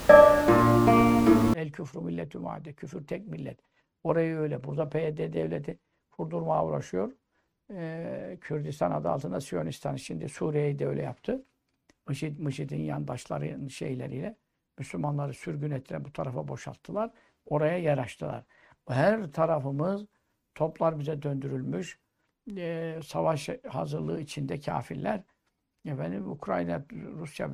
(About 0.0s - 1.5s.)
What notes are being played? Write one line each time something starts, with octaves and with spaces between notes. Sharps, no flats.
D4 D5
A#2
A#3
A2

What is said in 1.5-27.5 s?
El küfrü milletü muade. Küfür tek millet. Orayı öyle. Burada PYD devleti kurdurmaya uğraşıyor. Ee, Kürdistan adı altında Siyonistan. Şimdi Suriye'yi de öyle yaptı. IŞİD, MIŞİD'in yandaşları şeyleriyle Müslümanları sürgün ettiler. Bu tarafa boşalttılar. Oraya yer açtılar. Her tarafımız toplar bize döndürülmüş. Ee, savaş hazırlığı içinde kafirler. Efendim Ukrayna, Rusya